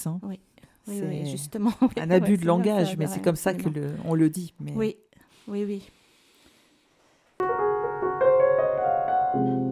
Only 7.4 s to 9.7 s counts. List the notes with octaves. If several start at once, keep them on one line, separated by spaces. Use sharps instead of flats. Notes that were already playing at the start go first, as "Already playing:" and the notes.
Already playing: F#4
A#4
G#4
A#4
F#4
C5
C#5
D#5
F#5
F5
F#5
C3 F3 G#3